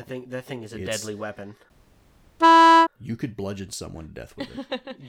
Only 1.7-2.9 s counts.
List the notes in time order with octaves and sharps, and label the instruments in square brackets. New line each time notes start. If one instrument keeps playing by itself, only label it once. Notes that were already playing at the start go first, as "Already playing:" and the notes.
[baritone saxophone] E4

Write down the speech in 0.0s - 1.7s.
That thing, that thing is a It's- deadly weapon.